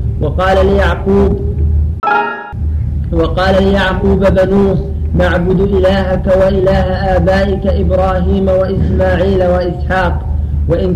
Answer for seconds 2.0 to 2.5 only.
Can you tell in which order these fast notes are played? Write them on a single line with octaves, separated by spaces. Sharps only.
E6 G#5 F6 A#5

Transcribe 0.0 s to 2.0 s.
وقال ليعقوب